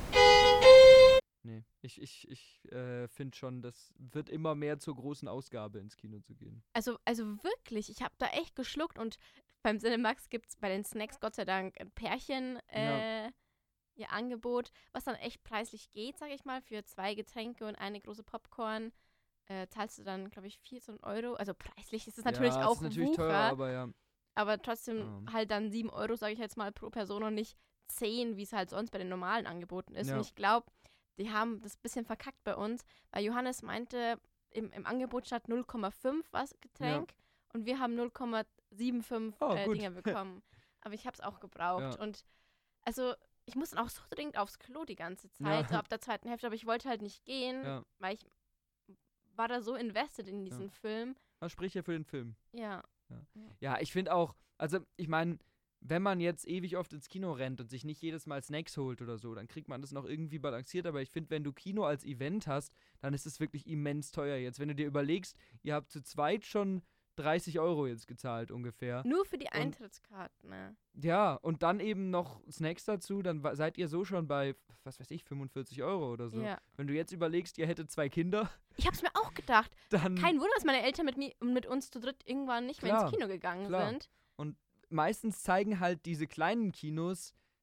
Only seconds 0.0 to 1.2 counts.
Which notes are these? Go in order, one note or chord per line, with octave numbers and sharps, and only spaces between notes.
G#4 B4
C5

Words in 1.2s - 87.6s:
nee, ich, ich, ich äh, finde schon, das wird immer mehr zur großen Ausgabe ins Kino zu gehen. Also, also wirklich, ich habe da echt geschluckt und beim Cinemax gibt es bei den Snacks Gott sei Dank ein Pärchen äh, ihr Angebot, was dann echt preislich geht, sag ich mal, für zwei Getränke und eine große Popcorn. Äh, zahlst du dann, glaube ich, 14 Euro. Also preislich ist es natürlich ja, auch ist natürlich Wucher, teurer, aber ja. aber trotzdem Ja. halt dann 7 Euro, sage ich jetzt mal, pro Person und nicht 10, wie es halt sonst bei den normalen Angeboten ist. Ja. Und ich glaube, die haben das ein bisschen verkackt bei uns, weil Johannes meinte, im, im Angebot statt 0,5 was Getränk und wir haben 0,75 Oh, äh. Dinger bekommen. Aber ich habe es auch gebraucht. Und also ich musste auch so dringend aufs Klo die ganze Zeit, so ab der zweiten Hälfte, aber ich wollte halt nicht gehen, weil ich war da so invested in diesen Film. Man spricht ja für den Film. Ja. Ja, ich finde auch, also ich meine, wenn man jetzt ewig oft ins Kino rennt und sich nicht jedes Mal Snacks holt oder so, dann kriegt man das noch irgendwie balanciert. Aber ich finde, wenn du Kino als Event hast, dann ist es wirklich immens teuer jetzt. Wenn du dir überlegst, ihr habt zu zweit schon 30 Euro jetzt gezahlt ungefähr. Nur für die Eintrittskarten, ne? Ja, und dann eben noch Snacks dazu, dann seid ihr so schon bei, was weiß ich, 45 Euro oder so. Ja. Wenn du jetzt überlegst, ihr hättet zwei Kinder, Ich hab's mir auch gedacht. dann Kein Wunder, dass meine Eltern mit mir und mit uns zu dritt irgendwann nicht mehr Klar, ins Kino gegangen klar. sind. meistens zeigen halt diese kleinen Kinos